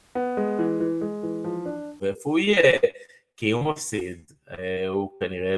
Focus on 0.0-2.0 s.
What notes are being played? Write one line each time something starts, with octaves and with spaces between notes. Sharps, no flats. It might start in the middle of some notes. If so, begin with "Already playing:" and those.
B3
G#3
E3
E3
G#3
E3
F3
D4